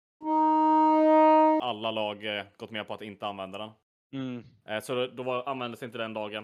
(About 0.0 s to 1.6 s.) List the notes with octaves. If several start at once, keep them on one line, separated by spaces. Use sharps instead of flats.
D#4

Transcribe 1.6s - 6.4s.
alla lag eh, gått med på att inte använda den. Mm. Eh, så då, då var, användes inte den dagen